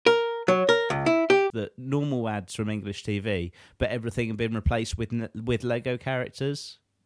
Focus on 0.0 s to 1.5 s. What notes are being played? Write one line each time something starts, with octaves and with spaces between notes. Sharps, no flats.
A#4
F#3
A#4
C#2
E4
G4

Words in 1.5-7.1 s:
that normal ads from English TV, but everything had been replaced with with Lego characters